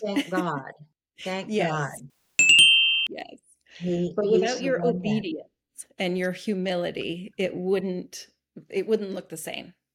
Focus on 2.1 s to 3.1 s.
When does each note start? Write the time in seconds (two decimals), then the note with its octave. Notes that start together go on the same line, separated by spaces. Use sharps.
2.39 E7
2.49 F7
2.59 G7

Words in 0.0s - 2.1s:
Thank god. Thank yes god.